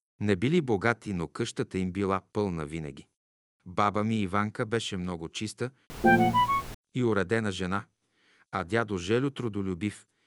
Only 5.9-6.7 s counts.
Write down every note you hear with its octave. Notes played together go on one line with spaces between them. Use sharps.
A#2 F3 A3 G5
F#5
B5
C#6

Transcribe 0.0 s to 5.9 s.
Не били богати, но къщата им била пълна винаги. Баба ми Иванка беше много чиста